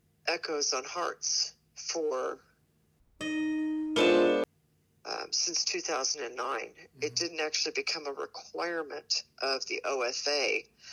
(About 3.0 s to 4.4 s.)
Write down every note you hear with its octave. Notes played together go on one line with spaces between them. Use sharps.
D#4 D#5
G#3 B3 D4 F4 A4 A#4 C5 E7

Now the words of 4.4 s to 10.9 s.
um, since 2009. Mm-hmm. It didn't actually become a requirement of the OFA,